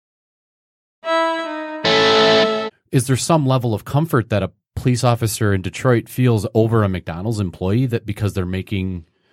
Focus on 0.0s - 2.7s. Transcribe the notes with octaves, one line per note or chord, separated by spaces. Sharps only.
E4 E5
D#4
A3 C#4 A4 E5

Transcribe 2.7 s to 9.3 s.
is there some level of comfort that a police officer in Detroit feels over a McDonald's employee that because they're making